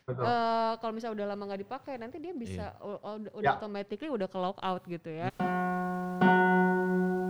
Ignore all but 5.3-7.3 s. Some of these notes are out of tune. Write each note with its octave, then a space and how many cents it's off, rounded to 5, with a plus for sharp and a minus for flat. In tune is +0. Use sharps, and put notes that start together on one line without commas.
F#3 -35
F#3 -10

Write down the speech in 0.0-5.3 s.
Uh, kalau misalnya udah lama nggak dipakai nanti dia bisa yeah. udah ya. automatically udah ke log out gitu ya.